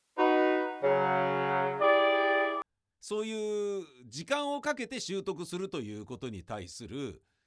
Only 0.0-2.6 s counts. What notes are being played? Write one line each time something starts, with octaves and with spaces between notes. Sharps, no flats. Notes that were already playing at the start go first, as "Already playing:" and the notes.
D#4 F#4 B4
C#3 F#3
E4 G4 G#4 D5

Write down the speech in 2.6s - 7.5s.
そういう時間をかけて習得するということに対する